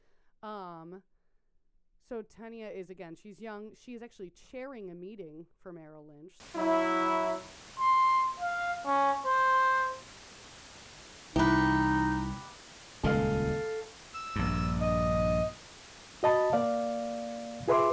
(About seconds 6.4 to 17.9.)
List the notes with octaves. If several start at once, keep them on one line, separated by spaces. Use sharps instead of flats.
F#3 E4
C6
F5
C#4
C5
C2 E3 D#4 G4 B4
D#1 C#2 G#3 A4 F5
E6
A#1 G2
D#5
F#4 D#5 A5 B5
A#3 D5 F5
F4 G#4 B4 E5 C6 D6